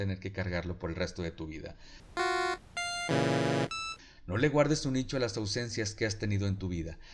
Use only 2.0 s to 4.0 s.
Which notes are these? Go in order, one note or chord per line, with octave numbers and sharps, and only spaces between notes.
F4 F#4
F5 C7
A#2 C#3 E3
E6